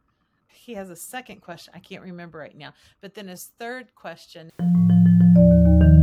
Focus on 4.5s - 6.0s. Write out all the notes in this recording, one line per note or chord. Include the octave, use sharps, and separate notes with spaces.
F3
A2
F3
F3
F3
D#2 D5
D#2
D#2
D#3